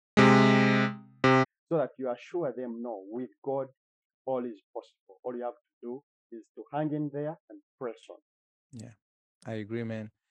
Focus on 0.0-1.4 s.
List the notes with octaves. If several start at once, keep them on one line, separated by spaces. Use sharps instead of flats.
C3 G#3
C3